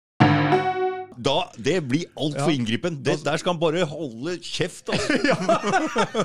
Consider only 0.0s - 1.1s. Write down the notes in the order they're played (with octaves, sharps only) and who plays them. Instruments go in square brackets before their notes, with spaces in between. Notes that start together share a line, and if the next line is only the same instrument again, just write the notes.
[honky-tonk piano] G#1 D3
F#4